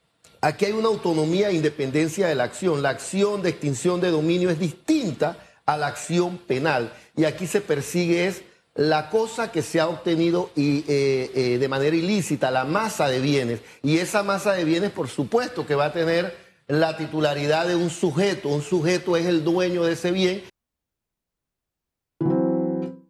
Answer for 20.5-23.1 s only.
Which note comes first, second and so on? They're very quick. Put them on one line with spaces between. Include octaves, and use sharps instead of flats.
E3 F#3 C4